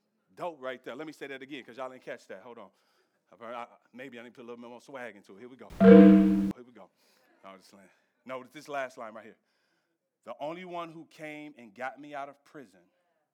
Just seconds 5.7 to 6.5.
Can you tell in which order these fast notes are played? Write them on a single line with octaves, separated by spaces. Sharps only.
G3 A#4 B4 D#4 D4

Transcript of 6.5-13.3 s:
Here we go. No, this, no, this last line right here. The only one who came and got me out of prison